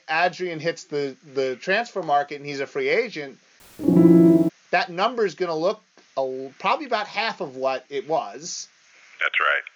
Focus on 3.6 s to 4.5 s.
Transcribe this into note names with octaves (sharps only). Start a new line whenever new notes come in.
D#3 F3 C#4 D#4 E4